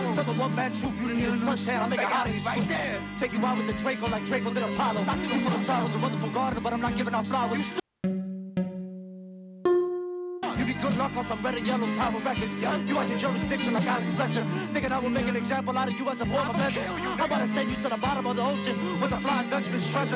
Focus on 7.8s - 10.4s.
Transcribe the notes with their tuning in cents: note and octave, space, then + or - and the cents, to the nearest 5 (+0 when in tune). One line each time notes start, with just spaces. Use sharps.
F#3 +40
F#3 +10
F4 +40